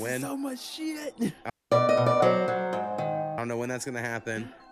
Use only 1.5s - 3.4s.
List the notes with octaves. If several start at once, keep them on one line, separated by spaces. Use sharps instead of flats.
B2 D5
D#5
B2
D5
F#3 C5
F#3
G#2
D#3